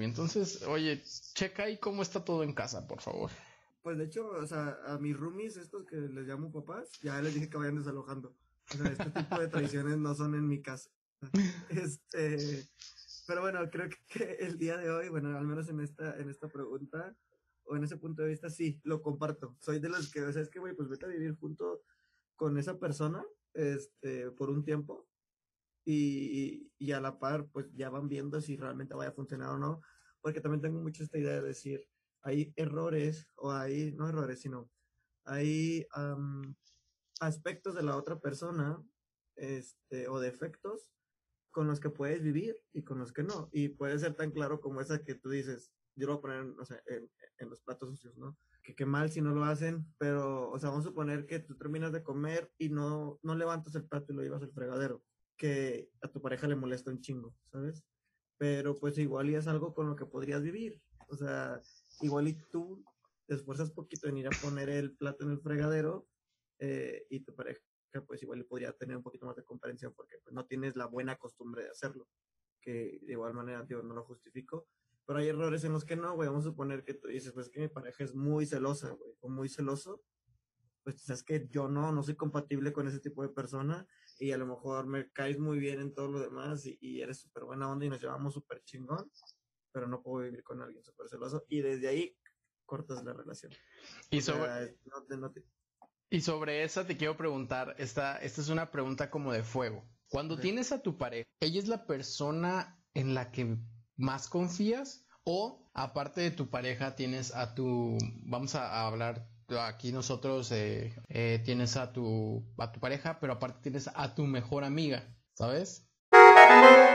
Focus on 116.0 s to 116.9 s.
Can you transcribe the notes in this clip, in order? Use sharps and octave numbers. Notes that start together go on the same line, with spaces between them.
F#4 G#4 A#4
D#5 E5 F#5 G#5 A#5
B3 G#4 B4 A5
B3 C4 C5 C6
C#5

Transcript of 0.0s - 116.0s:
Entonces, oye, checa ahí cómo está todo en casa, por favor. Pues de hecho, o sea, a mis roomies, estos que les llamo papás, ya les dije que vayan desalojando. Sea, este tipo de tradiciones no son en mi casa. Este, pero bueno, creo que el día de hoy, bueno, al menos en esta, en esta pregunta, o en ese punto de vista, sí, lo comparto. Soy de los que, o sea, es que, güey, pues vete a vivir junto con esa persona, este, por un tiempo, y, y, a la par, pues ya van viendo si realmente vaya a funcionar o no, porque también tengo mucho esta idea de decir, hay errores, o hay, no errores, sino hay aspectos de la otra persona, este, o defectos con los que puedes vivir y con los que no. Y puede ser tan claro como esa que tú dices, yo lo voy a poner, en los platos sucios, ¿no? Que qué mal si no lo hacen, pero, o sea, vamos a suponer que tú terminas de comer y no, no levantas el plato y lo llevas al fregadero, que a tu pareja le molesta un chingo, ¿sabes? Pero pues igual y es algo con lo que podrías vivir, o sea, igual y tú te esfuerzas poquito en ir a poner el plato en el fregadero eh, y tu pareja pues igual podría tener un poquito más de comprensión porque pues, no tienes la buena costumbre de hacerlo, que de igual manera, tío, no lo justifico, pero hay errores en los que no, güey, vamos a suponer que tú dices, pues que mi pareja es muy celosa, güey, o muy celoso, pues sabes que yo no, no soy compatible con ese tipo de persona y a lo mejor me caes muy bien en todo lo demás y, eres súper buena onda y nos llevamos súper chingón, pero no puedo vivir con alguien súper celoso y desde ahí cortas la relación. Y sobre... Y sobre esa te quiero preguntar, esta, esta es una pregunta como de fuego. Cuando tienes a tu pareja, ¿ella es la persona en la que más confías? O aparte de tu pareja tienes a tu, vamos a, hablar aquí nosotros, eh, eh, tienes a tu, a tu pareja, pero aparte tienes a tu mejor amiga, ¿sabes?